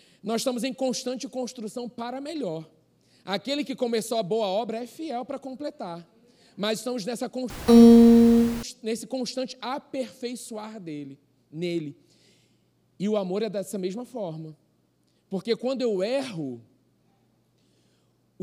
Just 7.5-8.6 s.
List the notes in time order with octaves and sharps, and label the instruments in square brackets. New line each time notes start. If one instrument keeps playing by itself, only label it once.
[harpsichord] A#3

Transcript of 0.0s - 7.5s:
nós estamos em constante construção para melhor. Aquele que começou a boa obra é fiel para completar mas estamos nessa,